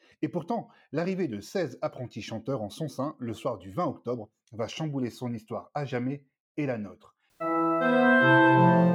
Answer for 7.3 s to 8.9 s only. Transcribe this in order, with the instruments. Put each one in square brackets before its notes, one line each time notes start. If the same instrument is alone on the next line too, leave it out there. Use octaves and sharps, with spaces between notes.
[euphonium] E3 [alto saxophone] E5
[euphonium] B3 [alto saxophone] C5 [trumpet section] E5
[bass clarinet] C3 [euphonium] E4 [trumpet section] A5
[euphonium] A2 [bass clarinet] F3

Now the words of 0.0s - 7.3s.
Et pourtant, l'arrivée de 16 apprentis chanteurs en son sein, le soir du 20 octobre, va chambouler son histoire à jamais et la nôtre.